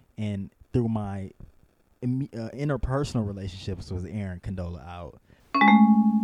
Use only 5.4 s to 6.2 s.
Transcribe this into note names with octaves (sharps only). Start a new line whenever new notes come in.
C#4
G#3
A3